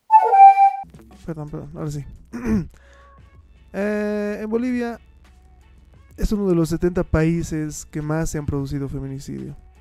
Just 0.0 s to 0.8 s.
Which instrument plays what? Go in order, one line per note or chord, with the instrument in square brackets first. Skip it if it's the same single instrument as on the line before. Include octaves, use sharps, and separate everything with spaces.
[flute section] A5
F#5
A#4
G5